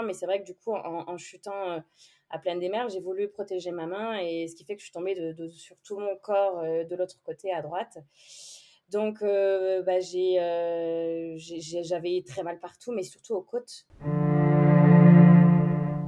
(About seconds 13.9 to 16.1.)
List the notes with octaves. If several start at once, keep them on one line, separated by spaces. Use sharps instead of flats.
D3 F3